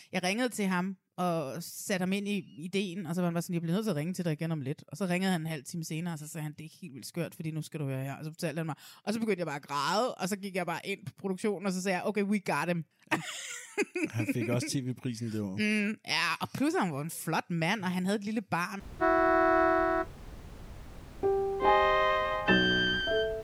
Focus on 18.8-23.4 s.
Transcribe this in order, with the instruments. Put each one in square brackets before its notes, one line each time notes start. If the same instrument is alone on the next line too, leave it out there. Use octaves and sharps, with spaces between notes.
[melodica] E4 F#4
[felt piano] G4
[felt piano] G4 G#5 [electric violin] C5 D#5
[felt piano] B1 A6 E7 [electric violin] G6
[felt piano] A4 E5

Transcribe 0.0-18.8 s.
jeg ringede til ham, og satte ham ind i ideen, og så var han bare sådan, jeg bliver nødt til at ringe til dig igen om lidt. Og så ringede han en halv time senere, og så sagde han, det er helt vildt skørt, fordi nu skal du høre her. Og så fortalte han mig, og så begyndte jeg bare at græde, og så gik jeg bare ind på produktionen, og så sagde jeg, okay, we got him. Han fik også tv-prisen det år. Mm, ja, og plus han var en flot mand, og han havde et lille barn,